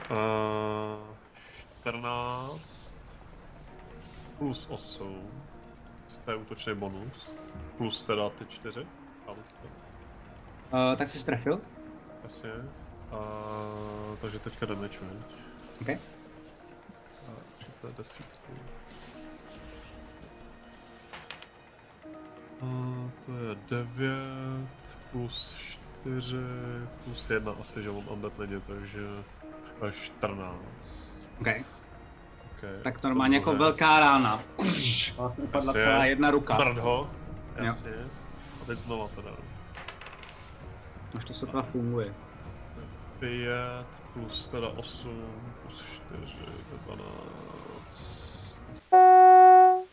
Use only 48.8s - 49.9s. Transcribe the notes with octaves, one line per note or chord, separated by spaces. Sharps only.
F#4